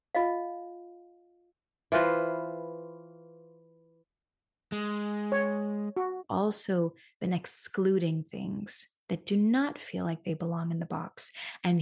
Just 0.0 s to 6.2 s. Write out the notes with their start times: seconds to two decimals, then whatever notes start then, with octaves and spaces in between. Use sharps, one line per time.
0.15 F4 D#5 F5
1.92 E3 F4 B4 C5
4.72 G#3
5.32 C#5
5.97 F#4